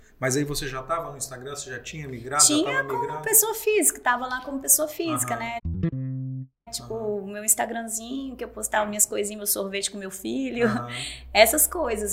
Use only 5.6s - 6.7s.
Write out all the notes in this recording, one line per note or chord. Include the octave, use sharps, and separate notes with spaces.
E2
F#2
E3
C3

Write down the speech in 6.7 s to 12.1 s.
Tipo, o meu Instagramzinho, que eu postava minhas coisinhas, meu sorvete com meu filho, Aham. essas coisas.